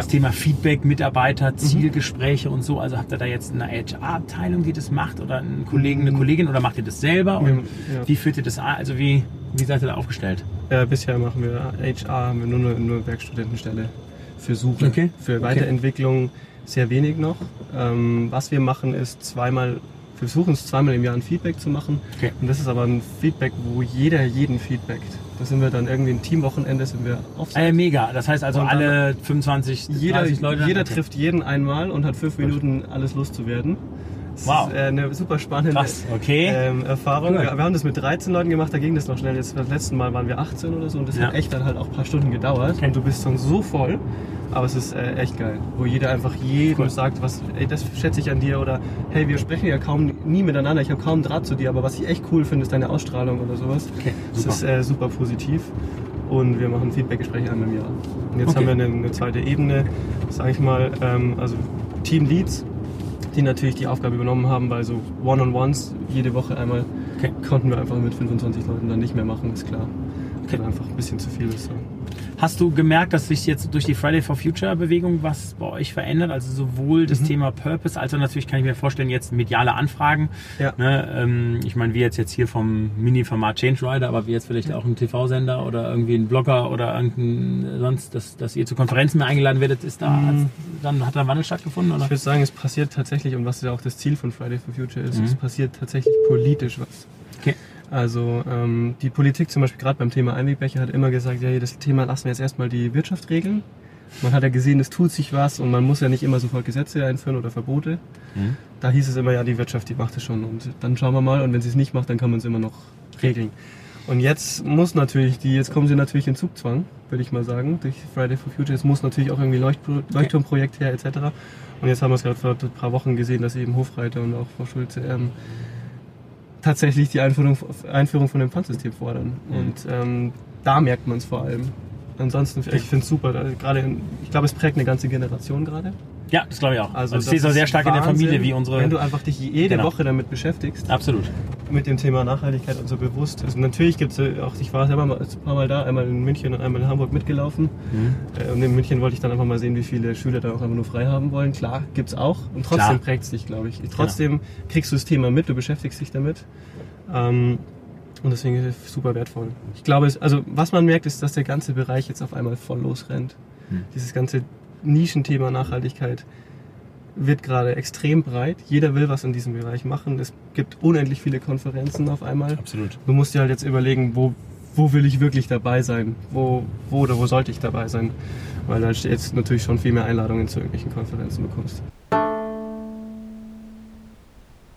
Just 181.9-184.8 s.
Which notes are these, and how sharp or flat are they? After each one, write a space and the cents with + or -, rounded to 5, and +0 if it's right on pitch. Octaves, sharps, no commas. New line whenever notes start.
A3 +0 D4 +0